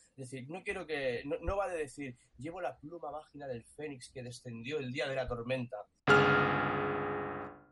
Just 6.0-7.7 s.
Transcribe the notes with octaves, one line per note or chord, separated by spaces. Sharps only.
G1 C#2 G#4 F6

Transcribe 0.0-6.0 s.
Es decir, no quiero que, no, no va de decir, llevo la pluma mágica del Fénix que descendió el día de la tormenta.